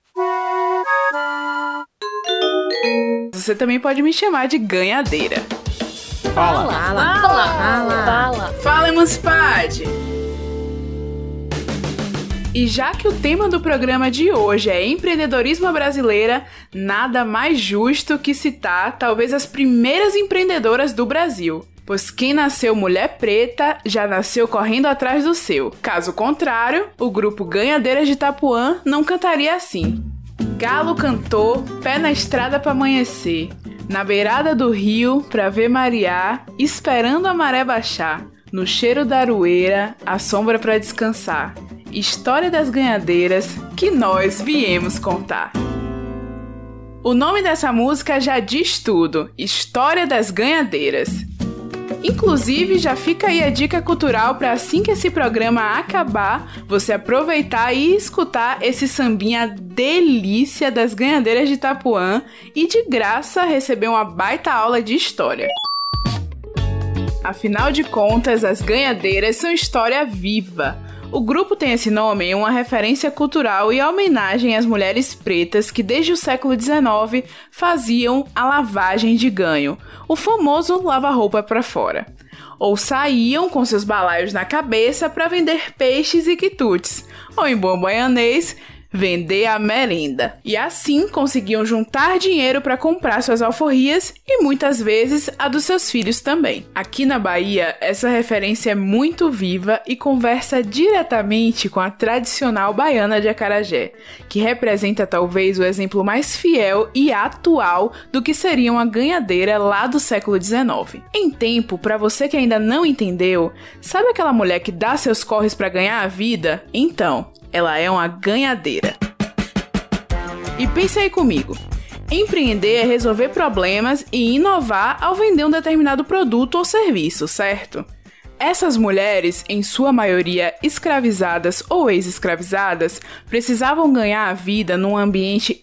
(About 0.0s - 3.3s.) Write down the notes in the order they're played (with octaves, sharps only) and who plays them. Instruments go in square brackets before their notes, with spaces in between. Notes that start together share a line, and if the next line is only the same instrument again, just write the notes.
[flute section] F#4 F5 B5
C#5 A#5 D#6 G#6
D4 B5 F6
[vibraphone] G#4 C6
F#4 A4 F5
D#4 F#4 D#5 G5
A#4 B4 G#5
A#3 A#4 C#5